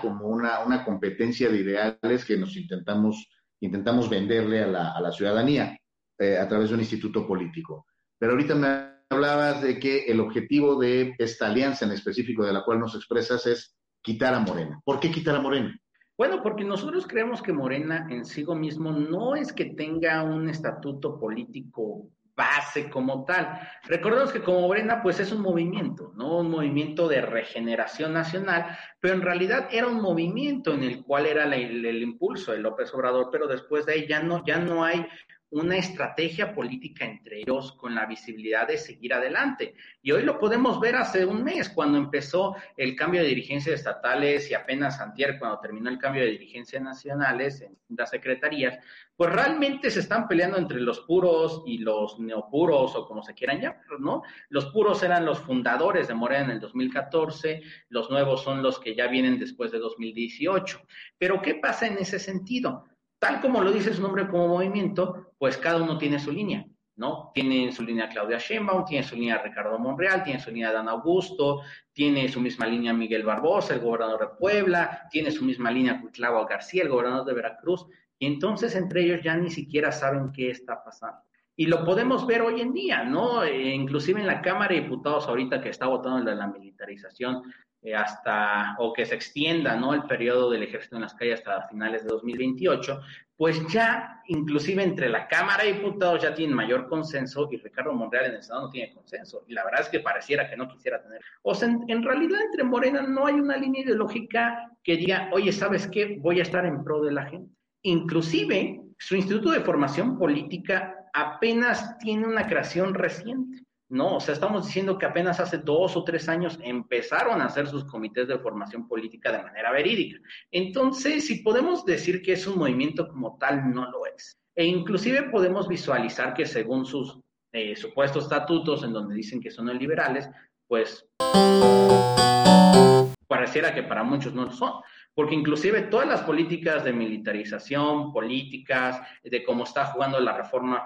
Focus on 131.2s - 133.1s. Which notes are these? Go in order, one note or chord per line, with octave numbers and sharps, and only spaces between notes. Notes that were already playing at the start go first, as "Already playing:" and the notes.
Already playing: C4 E4
G3
B2
B2
B3 F#4
F#3 D4
C3 E4